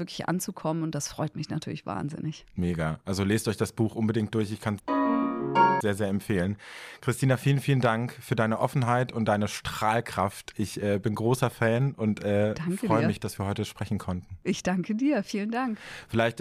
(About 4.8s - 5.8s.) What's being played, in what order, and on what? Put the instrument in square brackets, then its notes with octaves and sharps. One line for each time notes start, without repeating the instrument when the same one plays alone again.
[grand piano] C#4 [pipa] B4 D#5
[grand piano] A#3
F3
C#3
[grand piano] F#3 [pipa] A#4 C#5